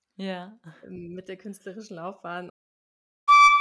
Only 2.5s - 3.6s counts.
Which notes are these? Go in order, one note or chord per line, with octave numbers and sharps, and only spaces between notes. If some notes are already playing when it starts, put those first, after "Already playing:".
D6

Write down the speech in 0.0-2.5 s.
Ja. Ähm, mit der künstlerischen Laufbahn.